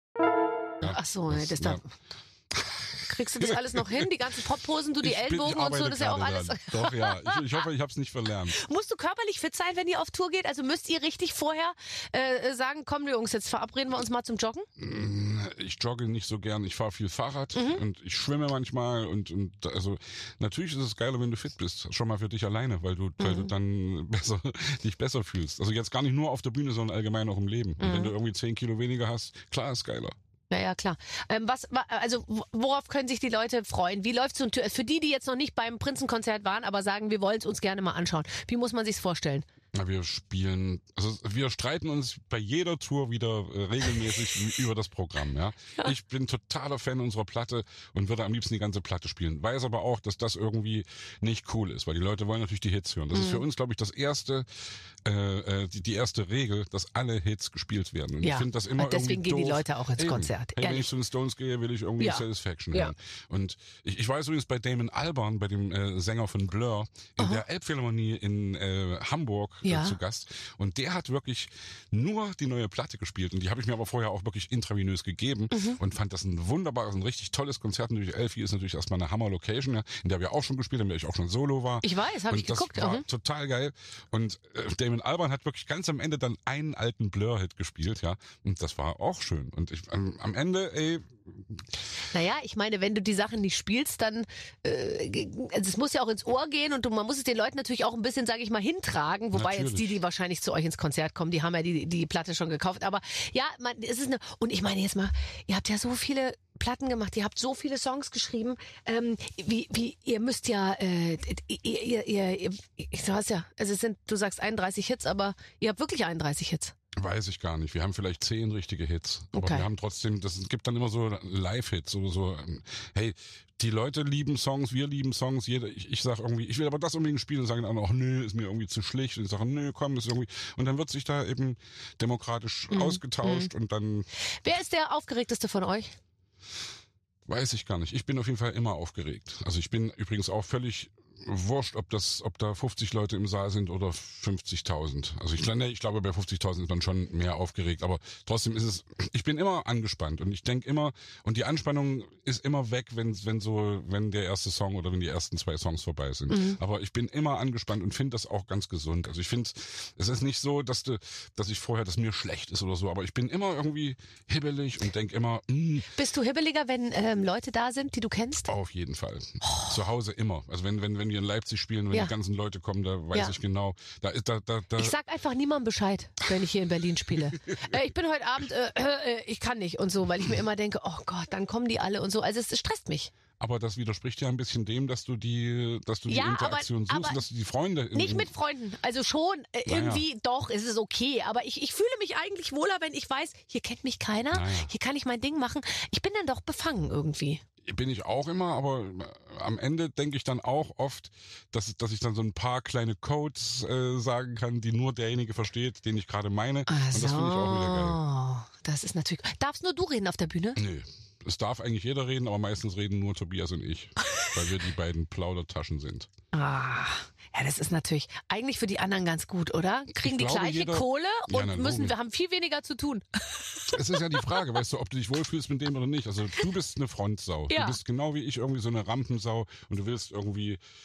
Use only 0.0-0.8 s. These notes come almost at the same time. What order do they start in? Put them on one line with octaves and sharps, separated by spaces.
A#4 E4 F5 A4